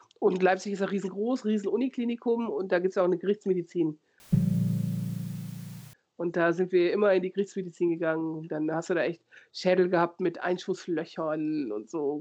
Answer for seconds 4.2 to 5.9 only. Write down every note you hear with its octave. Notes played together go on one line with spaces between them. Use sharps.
A#2 D3 F3 G3